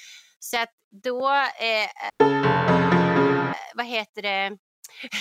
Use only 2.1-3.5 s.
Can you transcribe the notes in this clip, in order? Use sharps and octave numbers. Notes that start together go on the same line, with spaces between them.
C#3 A4
F1
F2
F3
C#3